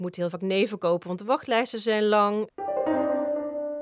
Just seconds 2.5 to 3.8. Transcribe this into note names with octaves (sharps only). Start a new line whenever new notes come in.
G4
D5
C5
D#4
C4
D4
D4
D4
D4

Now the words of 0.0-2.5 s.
moet heel vaak nee verkopen, want de wachtlijsten zijn lang.